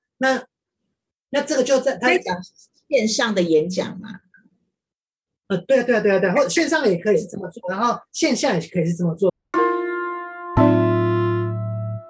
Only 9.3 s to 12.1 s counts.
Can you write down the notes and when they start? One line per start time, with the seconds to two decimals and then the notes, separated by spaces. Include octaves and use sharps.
9.54 E4 F4 A#4
10.57 A2 F#3 C4 D#4 F4 D5 E5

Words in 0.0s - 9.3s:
那那这个就在他讲线上的演讲嘛？呃，对啊，对啊，对啊，对啊。或者线上也可以是这么做，然后线下也可以是这么做。